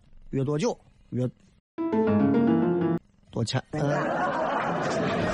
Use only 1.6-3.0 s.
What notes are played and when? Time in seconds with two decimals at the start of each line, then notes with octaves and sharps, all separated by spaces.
1.78 E4
1.92 A3
2.07 G#2
2.19 C#3
2.34 A#3
2.47 E3
2.62 F3
2.81 E3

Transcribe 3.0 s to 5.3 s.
多钱？